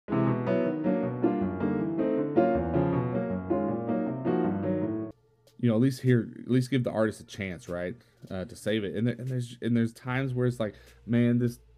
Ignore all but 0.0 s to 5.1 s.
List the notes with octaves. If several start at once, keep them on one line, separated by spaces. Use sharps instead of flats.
C3 E3 G#3
B2
F#3 B3 E4
D#3
F#3 A#3 D4
B2
G3 A#3 D4 F4
F#2
D3 G3 A#3 D#4
E3
A3 C4 D#4
D3
F#3 A#3 C#4 F4
E2
C#3 F3
B2
F#3 A#3
F#2
D#3 G#3 C#4 F4
A#2
F#3 A#3 D#4
C3
F3 A#3 D#4 F#4
G2
D#3 F#3
A2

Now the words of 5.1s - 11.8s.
you know at least here at least give the artist a chance right uh, to save it. And, there, and there's and there's times where it's like man this